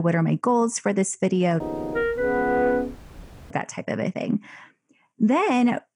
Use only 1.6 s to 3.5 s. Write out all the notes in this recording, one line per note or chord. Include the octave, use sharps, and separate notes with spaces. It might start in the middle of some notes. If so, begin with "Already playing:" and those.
Already playing: D#2 C#3 F3 B3 D#4
A#4
C#2 C#3 F3 G#3 B3 B4